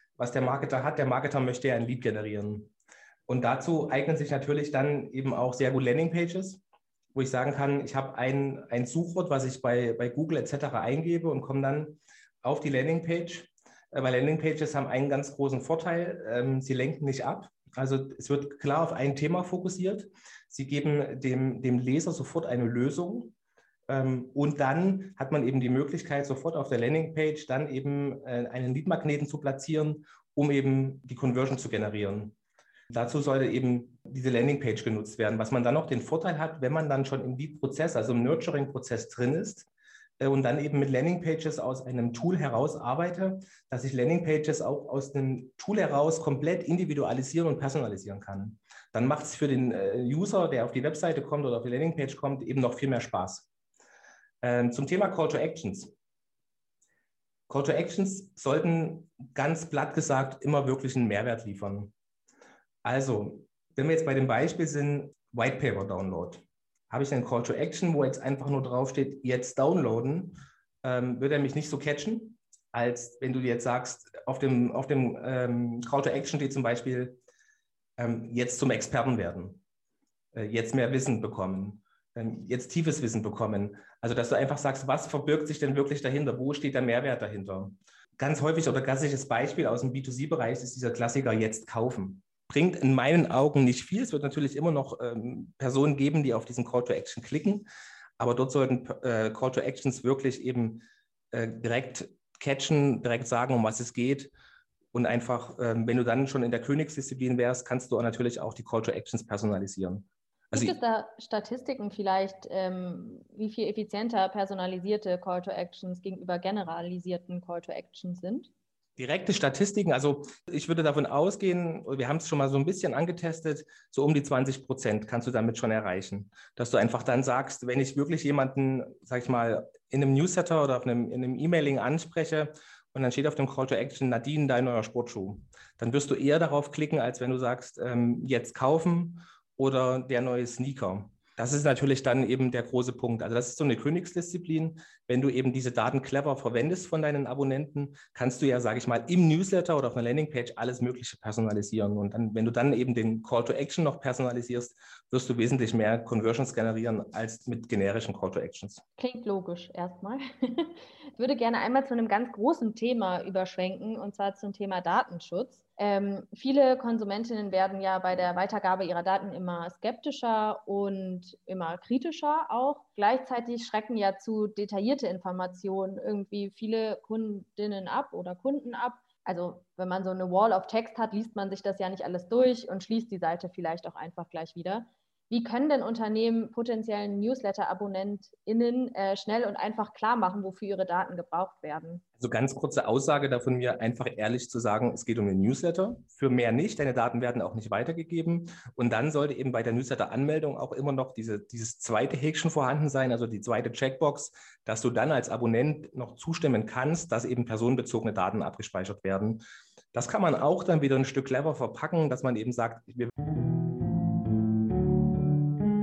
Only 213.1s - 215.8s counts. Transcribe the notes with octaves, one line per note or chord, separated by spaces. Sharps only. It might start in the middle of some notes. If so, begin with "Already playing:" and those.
D3
D#3
B2 E3
A1 F3
A2
D2 F#3
D3
G#3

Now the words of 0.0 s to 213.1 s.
was der Marketer hat. Der Marketer möchte ja ein Lead generieren. Und dazu eignen sich natürlich dann eben auch sehr gut Landingpages, wo ich sagen kann, ich habe ein, ein Suchwort, was ich bei, bei Google etc. eingebe und komme dann auf die Landingpage. Äh, weil Landingpages haben einen ganz großen Vorteil, ähm, sie lenken nicht ab. Also es wird klar auf ein Thema fokussiert. Sie geben dem, dem Leser sofort eine Lösung. Ähm, und dann hat man eben die Möglichkeit, sofort auf der Landingpage dann eben äh, einen Leadmagneten zu platzieren, um eben die Conversion zu generieren. Dazu sollte eben diese Landingpage genutzt werden. Was man dann noch den Vorteil hat, wenn man dann schon im Lead-Prozess, also im Nurturing-Prozess drin ist, äh, und dann eben mit Landingpages aus einem Tool heraus arbeite, dass ich Landingpages auch aus einem Tool heraus komplett individualisieren und personalisieren kann. Dann macht es für den äh, User, der auf die Webseite kommt oder auf die Landingpage kommt, eben noch viel mehr Spaß. Ähm, zum Thema Call to Actions. Call to Actions sollten ganz platt gesagt immer wirklich einen Mehrwert liefern. Also, wenn wir jetzt bei dem Beispiel sind, White Paper Download habe ich einen Call to Action, wo jetzt einfach nur draufsteht, jetzt downloaden, ähm, wird er mich nicht so catchen, als wenn du jetzt sagst, auf dem, auf dem ähm, Call to Action steht zum Beispiel, ähm, jetzt zum Experten werden, äh, jetzt mehr Wissen bekommen, ähm, jetzt tiefes Wissen bekommen. Also, dass du einfach sagst, was verbirgt sich denn wirklich dahinter? Wo steht der Mehrwert dahinter? Ganz häufig oder klassisches Beispiel aus dem B2C-Bereich ist dieser Klassiker jetzt kaufen bringt in meinen Augen nicht viel. Es wird natürlich immer noch ähm, Personen geben, die auf diesen Call to Action klicken, aber dort sollten äh, Call to Actions wirklich eben äh, direkt catchen, direkt sagen, um was es geht. Und einfach, ähm, wenn du dann schon in der Königsdisziplin wärst, kannst du natürlich auch die Call to Actions personalisieren. Also Gibt es da Statistiken vielleicht, ähm, wie viel effizienter personalisierte Call to Actions gegenüber generalisierten Call to Actions sind? Direkte Statistiken, also ich würde davon ausgehen, wir haben es schon mal so ein bisschen angetestet, so um die 20 Prozent kannst du damit schon erreichen. Dass du einfach dann sagst, wenn ich wirklich jemanden, sag ich mal, in einem Newsletter oder auf einem, in einem E-Mailing anspreche und dann steht auf dem Call to Action Nadine, dein neuer Sportschuh, dann wirst du eher darauf klicken, als wenn du sagst, ähm, jetzt kaufen oder der neue Sneaker. Das ist natürlich dann eben der große Punkt. Also das ist so eine Königsdisziplin. Wenn du eben diese Daten clever verwendest von deinen Abonnenten, kannst du ja, sage ich mal, im Newsletter oder auf einer Landingpage alles Mögliche personalisieren. Und dann, wenn du dann eben den Call to Action noch personalisierst, wirst du wesentlich mehr Conversions generieren als mit generischen Call to Actions. Klingt logisch erstmal. ich würde gerne einmal zu einem ganz großen Thema überschwenken, und zwar zum Thema Datenschutz. Ähm, viele Konsumentinnen werden ja bei der Weitergabe ihrer Daten immer skeptischer und immer kritischer auch. Gleichzeitig schrecken ja zu detaillierte Informationen irgendwie viele Kundinnen ab oder Kunden ab. Also wenn man so eine Wall of Text hat, liest man sich das ja nicht alles durch und schließt die Seite vielleicht auch einfach gleich wieder. Wie können denn Unternehmen potenziellen Newsletter-AbonnentInnen äh, schnell und einfach klar machen, wofür ihre Daten gebraucht werden? Also ganz kurze Aussage davon mir, einfach ehrlich zu sagen, es geht um den Newsletter. Für mehr nicht. Deine Daten werden auch nicht weitergegeben. Und dann sollte eben bei der Newsletter-Anmeldung auch immer noch diese, dieses zweite Häkchen vorhanden sein, also die zweite Checkbox, dass du dann als Abonnent noch zustimmen kannst, dass eben personenbezogene Daten abgespeichert werden. Das kann man auch dann wieder ein Stück clever verpacken, dass man eben sagt, wir